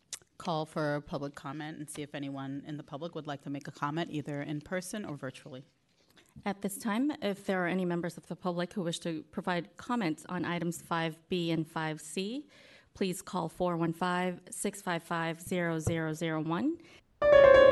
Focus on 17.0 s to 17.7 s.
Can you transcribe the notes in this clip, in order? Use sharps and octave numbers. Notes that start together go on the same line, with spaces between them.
D5
C#5
C5
C#5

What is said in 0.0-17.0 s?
call for public comment and see if anyone in the public would like to make a comment, either in person or virtually. At this time, if there are any members of the public who wish to provide comments on items 5B and 5C, please call 415 655 0001.